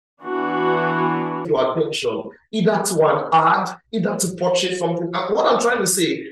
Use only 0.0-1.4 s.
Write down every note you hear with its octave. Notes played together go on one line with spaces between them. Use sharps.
E3 B3 D4 F#4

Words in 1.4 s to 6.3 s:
your attention, either to an ad, either to purchase something. And what I'm trying to say